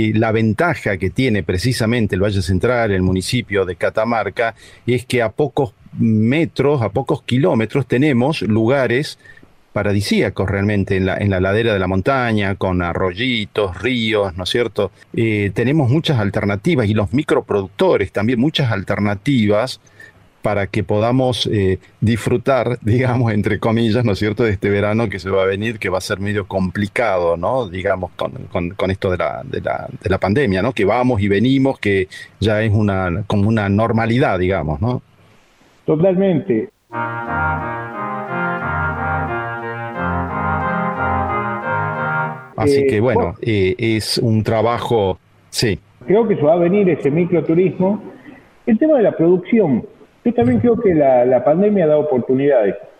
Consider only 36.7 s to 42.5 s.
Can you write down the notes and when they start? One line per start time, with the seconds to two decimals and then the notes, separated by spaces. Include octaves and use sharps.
36.92 A#2 A#3 D#4
37.25 F2 D#3 A#3 D#4
37.59 A#2 A#3 D#4
37.92 C3 G#3 D#4
38.26 C3 F3 A#3 F4
38.60 F2 C3 D#3 A#3
38.94 F2 C3 D#3 A#3
39.26 A#2 A#3 F4
39.60 A#2 A#3 A#4
39.94 F2 C3 F3 C5
40.27 F2 D#3 G#3
40.61 C3 F3 G#3 C5
40.94 F2 C3 G#3 A#4
41.28 A#2 G#3 G#4
41.61 G#2 D#3 A#3 C5
41.95 C3 D#3 A#3 C5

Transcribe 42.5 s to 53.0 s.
Así eh, que, bueno, eh, es un trabajo, sí. Creo que se va a venir ese microturismo. El tema de la producción, yo también creo que la, la pandemia ha dado oportunidades